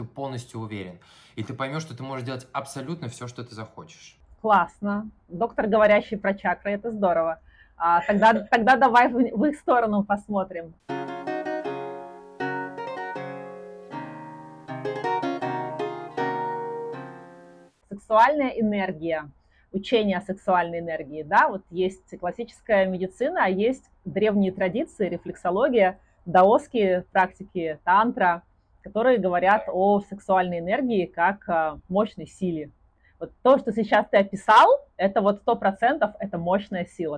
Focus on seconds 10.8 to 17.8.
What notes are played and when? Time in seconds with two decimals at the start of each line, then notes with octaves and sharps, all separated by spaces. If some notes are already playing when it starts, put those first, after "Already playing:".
10.89 C#3 F#3 C#4 F4 G#4
11.08 C#4 F4
11.27 D#4 F#4
11.45 D#4 F#4
11.64 C#3 F#3 C#4 F4 G#4
12.40 C#3 F#3 C#4 F#4 A#4
12.78 A#4
12.87 C5
12.96 F#4 A#4
13.15 C#3 F#3 C#4 G#4 C5
13.91 C3 D#3 A#3 C#4
14.68 C3 D#3
14.85 G#4 C5
14.96 G#4
15.04 F#4 A#4
15.22 C#4 F4
15.41 C3 D#3 A#3 C#4 D#4 F#4
15.79 F4 G#4
16.17 C3 D#3 A#3 C#4 F#4 A#4
16.92 C#3 F3 C4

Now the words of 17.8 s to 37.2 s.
Сексуальная энергия, учение о сексуальной энергии. Да, вот есть классическая медицина, а есть древние традиции, рефлексология– даосские практики, тантра, которые говорят о сексуальной энергии как а, мощной силе. Вот то, что сейчас ты описал, это вот сто процентов это мощная сила.